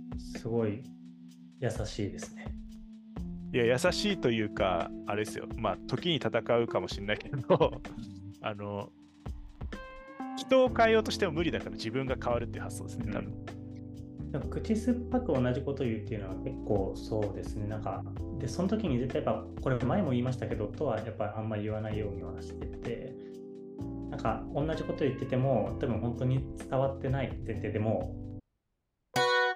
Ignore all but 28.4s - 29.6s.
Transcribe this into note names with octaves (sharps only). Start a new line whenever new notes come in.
F#4 B4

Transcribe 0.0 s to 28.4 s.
すごい優しいですね。いや優しいというかあれですよまあ時に戦うかもしれないけどあの人を変えようとしても無理だから自分が変わるっていう発想ですね多分。なんか口酸っぱく同じこと言うっていうのは結構そうですね。なんか、で、その時に絶対やっぱ、これ前も言いましたけど、とはやっぱりあんまり言わないようにはしてて、なんか同じこと言ってても、多分本当に伝わってないって言ってても、